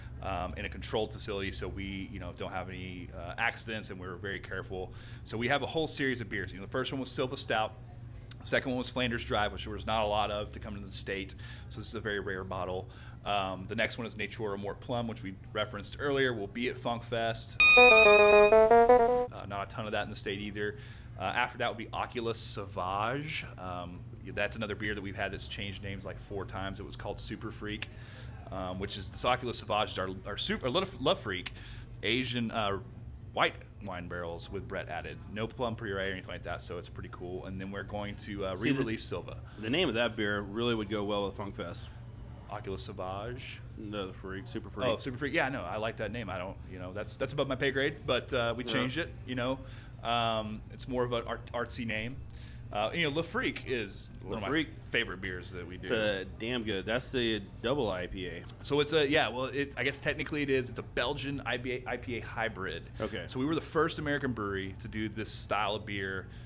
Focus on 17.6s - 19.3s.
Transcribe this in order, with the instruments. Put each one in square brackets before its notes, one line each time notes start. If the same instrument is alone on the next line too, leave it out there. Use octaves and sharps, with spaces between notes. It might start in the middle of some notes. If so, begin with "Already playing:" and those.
Already playing: [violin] D#6
[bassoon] B3
A3
G#3
G#3
G#3
A3
A#3
B3
A#3
B3